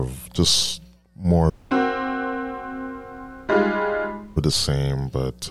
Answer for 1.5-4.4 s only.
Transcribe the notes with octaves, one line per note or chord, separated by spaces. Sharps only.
A#3 C4 F#4
G3 G#3 D#4 F4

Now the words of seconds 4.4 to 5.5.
of the same, but